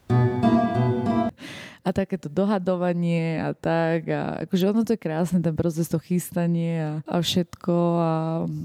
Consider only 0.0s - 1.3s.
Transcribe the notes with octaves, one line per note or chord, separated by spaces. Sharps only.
B2
A#3 E4
B2
A#3 E4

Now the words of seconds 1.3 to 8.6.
a takéto dohadovanie a tak. A akože ono to je krásne, ten proces, to chystanie a, a všetko a